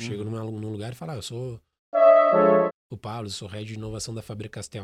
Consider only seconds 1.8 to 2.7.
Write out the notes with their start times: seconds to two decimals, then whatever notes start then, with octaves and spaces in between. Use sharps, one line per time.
1.95 D4 C#5 D#5 E5
2.32 F3 G#3 A4 C#5